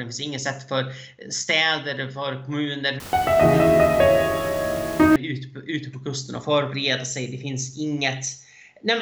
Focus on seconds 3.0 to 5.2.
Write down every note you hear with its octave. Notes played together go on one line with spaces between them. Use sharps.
F#5
E5
D#2 C#3 E3 D#5
E5
D#5
C#5
D#4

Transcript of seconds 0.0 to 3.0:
finns inget sätt för städer, för kommuner